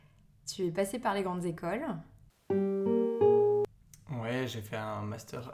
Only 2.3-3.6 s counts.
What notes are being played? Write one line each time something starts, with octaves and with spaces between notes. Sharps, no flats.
G3 G4
A#3
A#2 G#4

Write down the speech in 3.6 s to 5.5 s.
Ouais, j'ai fait un master.